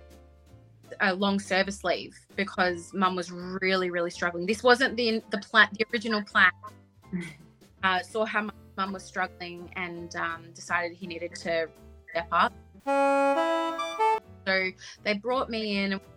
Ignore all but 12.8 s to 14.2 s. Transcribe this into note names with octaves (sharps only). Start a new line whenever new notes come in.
C#4
E4
D6
A4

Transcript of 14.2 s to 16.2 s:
so they brought me in and